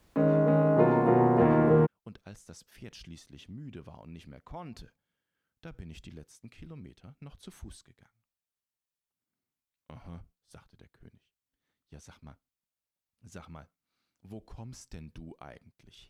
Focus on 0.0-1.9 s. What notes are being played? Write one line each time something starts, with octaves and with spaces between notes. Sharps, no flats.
D#3 G#3 C#4
D#3 G#3 C#4
B2 F#3 A#3 F4
B2 F#3 A#3 F4
D#2 D#3 A#3 F4
D#3 A#3 F4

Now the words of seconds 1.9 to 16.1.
und als das Pferd schließlich müde war und nicht mehr konnte, da bin ich die letzten Kilometer noch zu Fuß gegangen. Aha, sagte der König. Ja, sag mal, sag mal, wo kommst denn du eigentlich